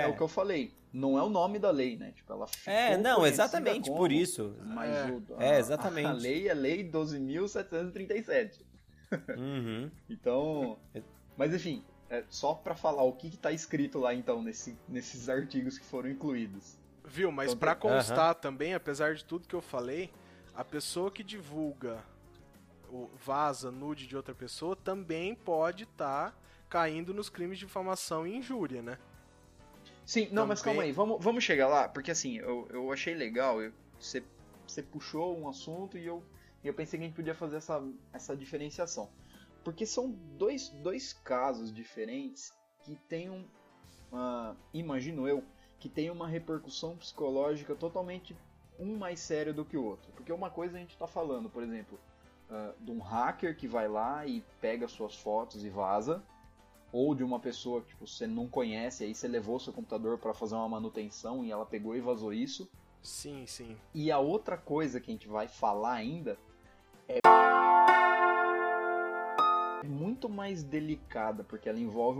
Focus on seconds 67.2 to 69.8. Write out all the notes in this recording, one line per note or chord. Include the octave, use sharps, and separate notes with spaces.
A3 C4 F4
F4
D#6